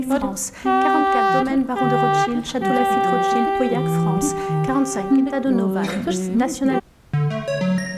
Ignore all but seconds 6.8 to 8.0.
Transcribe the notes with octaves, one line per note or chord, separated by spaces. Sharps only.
D3
A3
C#5
F#3
A#6